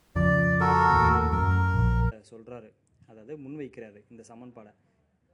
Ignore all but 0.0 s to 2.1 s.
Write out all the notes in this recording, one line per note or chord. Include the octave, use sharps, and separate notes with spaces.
F2 C#3 F3 D5
F#4 A4 A#4
D#2 A2
F#2 A#4
A#1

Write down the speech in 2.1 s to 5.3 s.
சொல்கிறாரு அதாவது முன்வைக்கிறாரு இந்த சமன்பாடை.